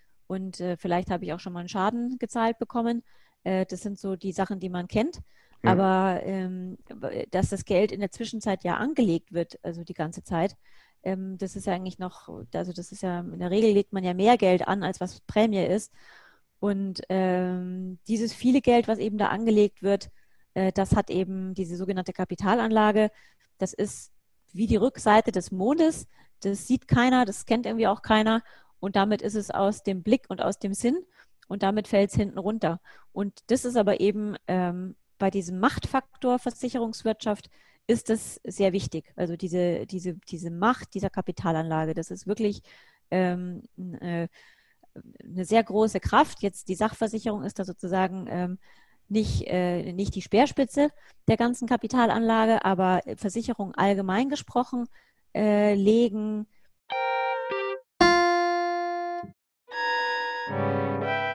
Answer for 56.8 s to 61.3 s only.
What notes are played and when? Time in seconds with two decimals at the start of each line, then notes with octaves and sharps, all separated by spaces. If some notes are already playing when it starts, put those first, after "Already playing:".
56.92 A#4 C5 G5
57.51 G4
58.01 F4
59.72 B4 A#5 G#6
60.49 G#2 C#3 G3 B3 C#4
61.02 B4 E5 G5